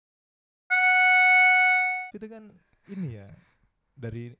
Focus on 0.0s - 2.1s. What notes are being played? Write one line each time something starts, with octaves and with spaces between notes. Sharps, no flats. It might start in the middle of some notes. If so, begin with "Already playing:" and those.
F#5